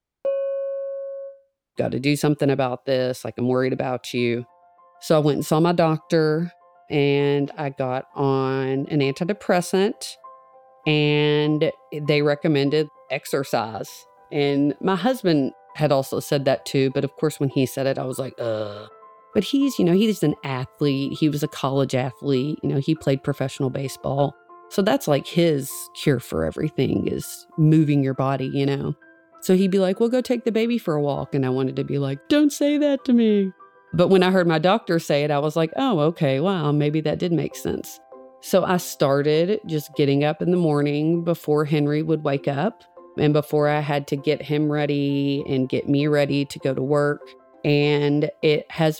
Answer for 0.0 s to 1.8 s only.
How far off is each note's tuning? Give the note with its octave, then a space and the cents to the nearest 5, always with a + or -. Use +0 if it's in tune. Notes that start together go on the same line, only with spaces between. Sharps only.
C#5 -15